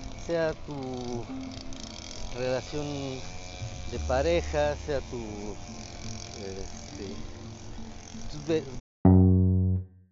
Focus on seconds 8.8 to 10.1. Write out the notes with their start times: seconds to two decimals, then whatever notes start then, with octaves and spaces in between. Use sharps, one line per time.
9.05 F#2